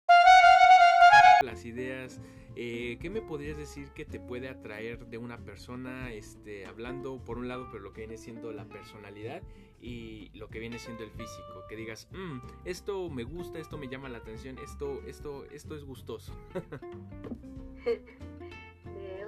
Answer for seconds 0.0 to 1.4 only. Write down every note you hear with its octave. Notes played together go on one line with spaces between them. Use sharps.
F5
F#5
F5
F#5
F#5
F5
F5
G#5
F#5